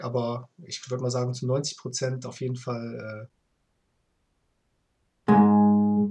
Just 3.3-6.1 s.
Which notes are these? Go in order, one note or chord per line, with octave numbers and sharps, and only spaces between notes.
G#2 G#3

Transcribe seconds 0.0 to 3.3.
aber ich würde mal sagen, zu 90 Prozent auf jeden Fall